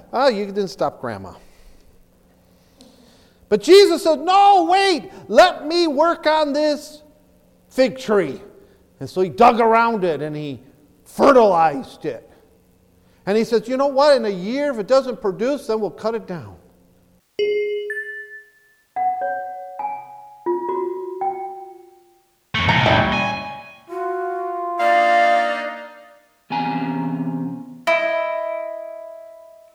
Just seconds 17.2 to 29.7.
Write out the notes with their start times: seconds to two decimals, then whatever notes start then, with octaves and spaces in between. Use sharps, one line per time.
17.39 G#4
17.90 A6
18.96 F#5
19.21 C#5
19.79 G#5
20.46 F4
20.69 F#4
21.21 G5
22.55 F2 A3
22.69 C#2 A#2 A#5
22.86 G3 C#4 E4
23.13 G#5
23.90 F4 F#4
24.80 A#3 D4 D#4 D5 F5
26.50 E2 C3 C#4 G#5 A#5
27.87 E4 D#5